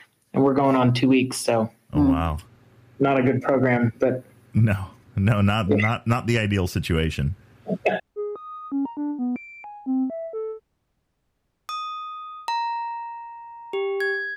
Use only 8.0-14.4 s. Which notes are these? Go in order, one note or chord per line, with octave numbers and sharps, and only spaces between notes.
G#4
D#6
C#4
A#5
D4
B3
D7
G#5
C4
E5
A4
D#6
A#5
G4
G#6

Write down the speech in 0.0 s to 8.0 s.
and we're going on two weeks, so Oh wow. not a good program. But No, no, not not not the ideal situation.